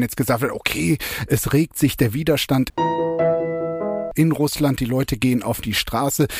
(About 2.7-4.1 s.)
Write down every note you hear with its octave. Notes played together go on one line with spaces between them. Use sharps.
E3 A#5
E3
E3 E5
E3
E3
G#3